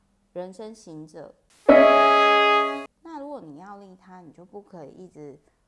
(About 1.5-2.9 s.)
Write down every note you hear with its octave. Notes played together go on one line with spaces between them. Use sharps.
C#4 G#4 D#5 E5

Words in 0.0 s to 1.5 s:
人生行者。